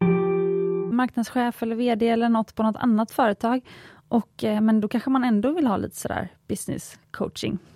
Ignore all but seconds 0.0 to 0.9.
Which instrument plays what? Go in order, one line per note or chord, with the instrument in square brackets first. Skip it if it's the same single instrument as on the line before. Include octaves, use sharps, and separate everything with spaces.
[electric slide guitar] F3 G4